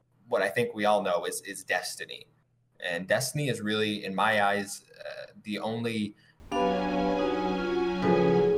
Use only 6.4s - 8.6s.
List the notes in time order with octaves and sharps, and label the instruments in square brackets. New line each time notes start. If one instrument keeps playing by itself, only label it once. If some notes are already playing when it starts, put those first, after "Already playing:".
[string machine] F#3 C#4 G#5 [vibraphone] B3 F5 [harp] D4 [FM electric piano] G4 B4
[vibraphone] D#4 F#4
F4
[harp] A2 G#4 [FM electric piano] C#3 F3 [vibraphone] B4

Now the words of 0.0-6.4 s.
what I think we all know is is Destiny. And Destiny is really, in my eyes, uh, the only